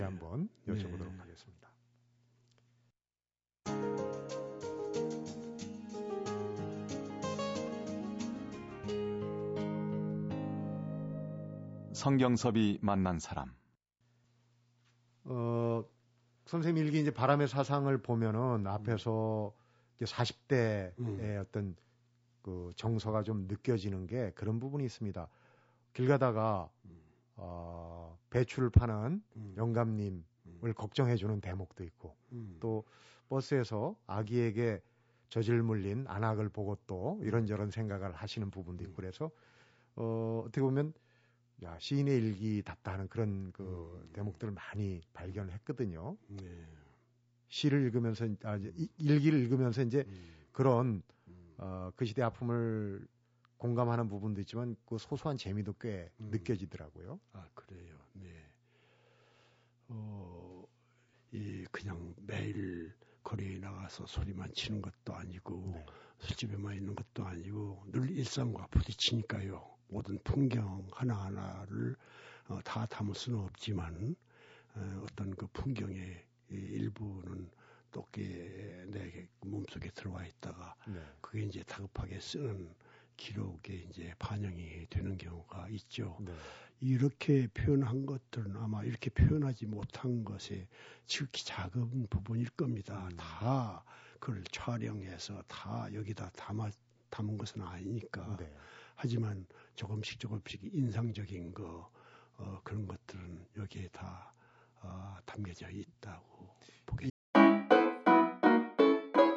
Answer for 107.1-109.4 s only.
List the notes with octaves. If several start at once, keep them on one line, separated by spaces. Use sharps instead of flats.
G#3 C#4 E4 G4
B3 E4 A4 C5
F#3 B3 E4
A#3 D#4 F#4
C#4 E4 A4
B3 E4 G#4 C#5